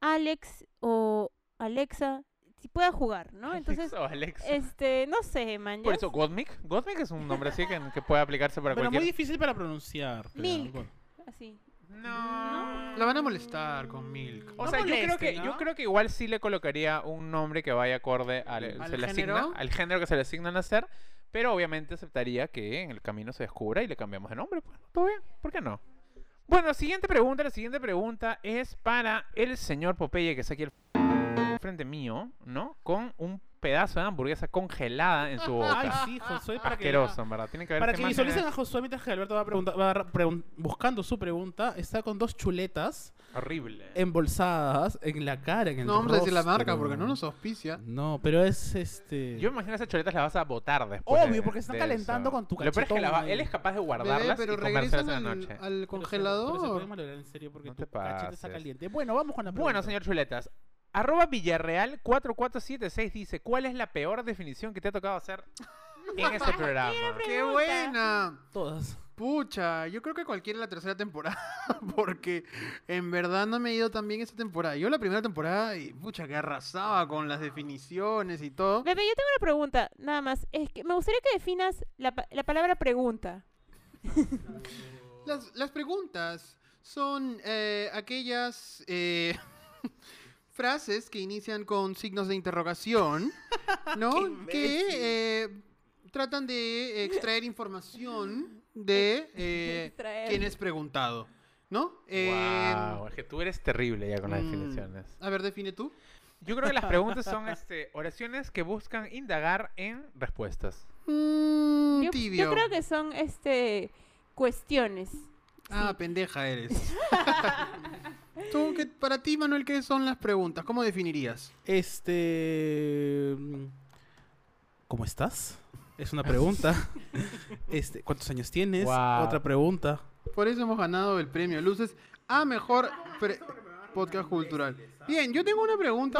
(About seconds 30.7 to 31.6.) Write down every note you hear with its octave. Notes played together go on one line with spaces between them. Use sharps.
F2
A#2
A#3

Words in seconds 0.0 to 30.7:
Alex o Alexa, si pueda jugar, ¿no? Entonces, Alex o Alex. este, no sé, man. Por eso, Godmic. Godmic es un nombre así que, que puede aplicarse para Pero muy cualquier... difícil para pronunciar. Milk. Así. No. La van a molestar con Milk. O No sea, yo creo que ¿no? yo creo que igual sí le colocaría un nombre que vaya acorde al, ¿Al se le género? asigna- al género que se le asigna nacer, pero obviamente aceptaría que en el camino se descubra y le cambiamos de nombre. Pues, todo bien, ¿por qué no? Bueno, siguiente pregunta, la siguiente pregunta es para el señor Popeye que está aquí al